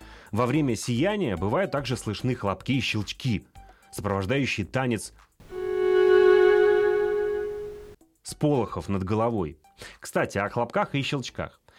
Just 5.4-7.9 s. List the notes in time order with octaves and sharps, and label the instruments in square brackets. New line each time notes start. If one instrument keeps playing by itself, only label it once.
[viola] F#4 G#4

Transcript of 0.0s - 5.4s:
Во время сияния бывают также слышны хлопки и щелчки, сопровождающие танец